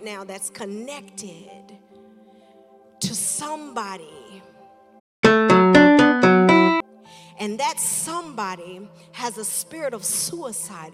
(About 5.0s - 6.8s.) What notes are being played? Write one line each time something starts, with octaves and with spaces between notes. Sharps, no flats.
A3
F#3
D4
B3
F#3
E4